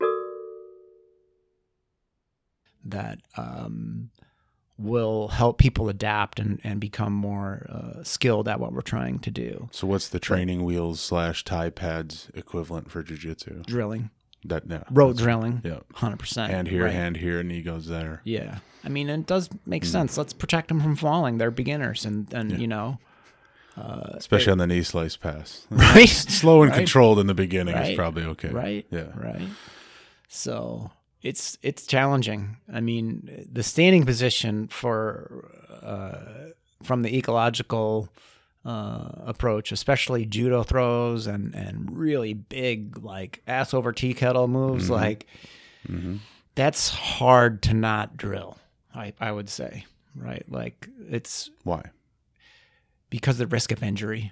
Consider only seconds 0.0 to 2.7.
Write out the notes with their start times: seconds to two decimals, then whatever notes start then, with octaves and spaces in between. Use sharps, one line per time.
0.01 F#4 A4 A#4 D5 D6 D#6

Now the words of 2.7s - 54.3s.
that um, will help people adapt and, and become more uh, skilled at what we're trying to do. So what's the training wheels slash Thai pads equivalent for jujitsu? Drilling, That no. road drilling, Yeah. 100%. Hand here, right. hand here, knee goes there. Yeah. I mean, it does Mm. make sense. Let's protect them from falling. They're beginners and, and you know, Especially on the knee slice pass. right? Slow and Right. controlled in the beginning Right. is probably okay. Right. Yeah. Right. So it's it's challenging. I mean, the standing position for uh, from the ecological uh, approach, especially judo throws and and really big like ass over tea kettle moves, Mm-hmm. like that's hard to not drill. I I would say right. Like it's Why? because of the risk of injury.